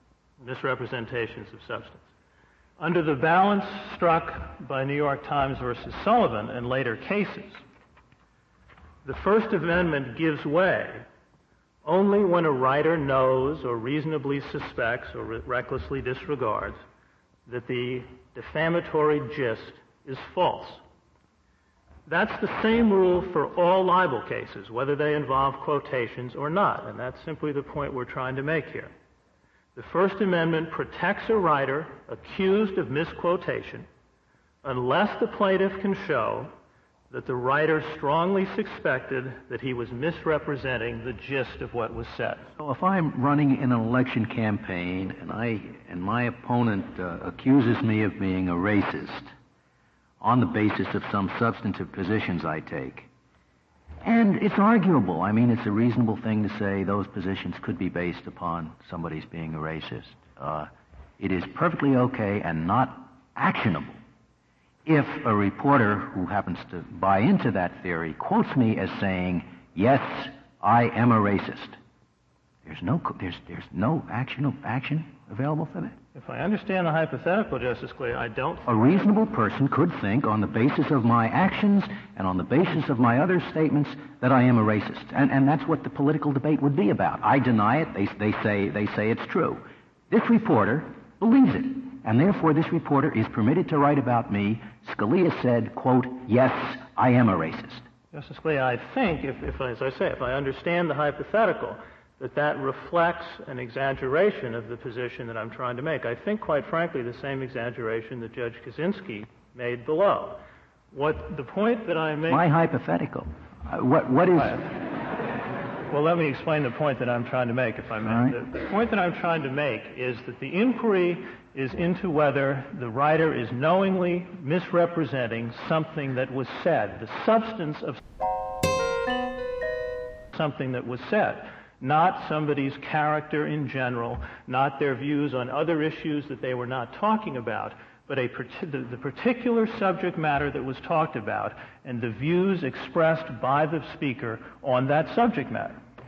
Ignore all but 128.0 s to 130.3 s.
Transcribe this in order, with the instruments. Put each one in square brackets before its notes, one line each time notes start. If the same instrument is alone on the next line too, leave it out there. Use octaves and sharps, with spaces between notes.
[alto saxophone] C5 [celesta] D#5 F#5 A#5
[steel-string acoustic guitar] C5
[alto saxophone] A#4
[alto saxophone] B3 [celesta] A6 F#7
[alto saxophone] B4
[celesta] D#5 A#6